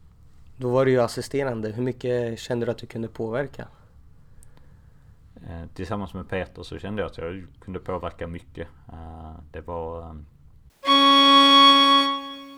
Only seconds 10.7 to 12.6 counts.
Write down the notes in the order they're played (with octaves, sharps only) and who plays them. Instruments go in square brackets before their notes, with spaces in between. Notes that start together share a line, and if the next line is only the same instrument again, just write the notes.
[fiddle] C#4 C#6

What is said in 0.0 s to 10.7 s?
Då var du ju assisterande. Hur mycket kände du att du kunde påverka? Eh, tillsammans med Peter så kände jag att jag kunde påverka mycket. Eh, det var, eh,